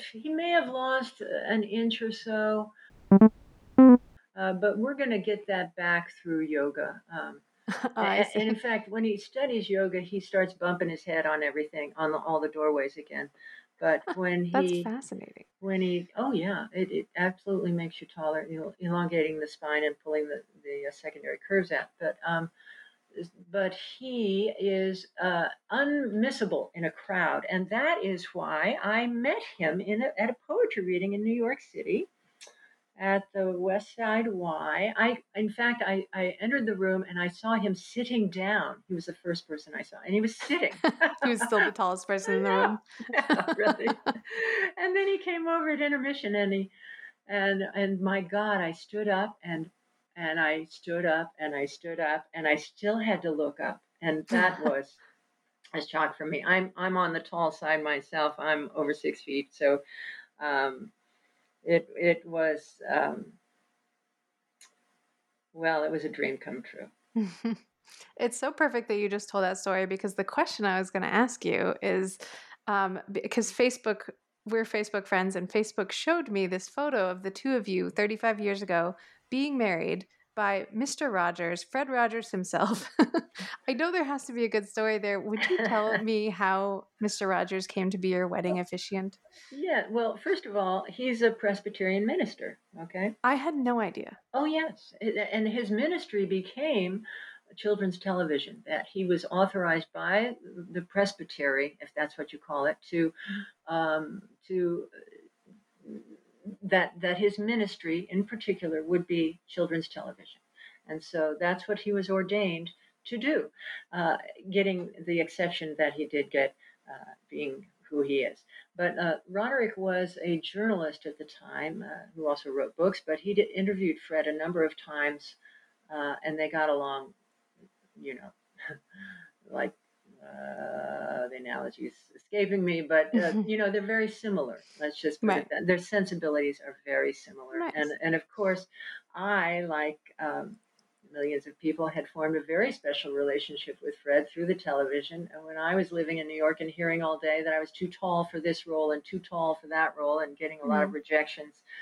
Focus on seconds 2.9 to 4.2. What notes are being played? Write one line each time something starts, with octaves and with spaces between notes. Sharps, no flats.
G3
A3
C4
B3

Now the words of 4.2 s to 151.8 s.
uh, but we're going to get that back through yoga. Um, oh, I and, see. and in fact, when he studies yoga, he starts bumping his head on everything, on the, all the doorways again. But when he that's fascinating when he oh yeah, it, it absolutely makes you taller, el- elongating the spine and pulling the the uh, secondary curves out. But um, but he is uh, unmissable in a crowd, and that is why I met him in a, at a poetry reading in New York City at the West Side Y. I, in fact, I, I entered the room and I saw him sitting down. He was the first person I saw, and he was sitting. he was still the tallest person in the room Yeah, really. and then he came over at intermission, and he, and and my God, I stood up and and I stood up and I stood up and I still had to look up, and that was a shock for me. I'm I'm on the tall side myself. I'm over six feet, so um, it it was um, well, it was a dream come true. it's so perfect that you just told that story because the question I was going to ask you is um, because Facebook, we're Facebook friends, and Facebook showed me this photo of the two of you 35 years ago being married, by Mr. Rogers, Fred Rogers himself. I know there has to be a good story there. Would you tell me how Mr. Rogers came to be your wedding officiant? Yeah, well, first of all, he's a Presbyterian minister, okay? I had no idea. Oh, yes. And his ministry became children's television that he was authorized by the presbytery if that's what you call it to um, to that that his ministry in particular would be children's television. And so that's what he was ordained to do uh, getting the exception that he did get uh, being who he is. But uh, roderick was a journalist at the time uh, who also wrote books but he did, interviewed fred a number of times uh, and they got along you know, like uh, the analogy is escaping me, but uh, you know they're very similar. Let's just put Right. it that their sensibilities are very similar, Nice. and and of course, I like um, millions of people had formed a very special relationship with Fred through the television. And when I was living in New York and hearing all day that I was too tall for this role and too tall for that role, and getting a lot of rejections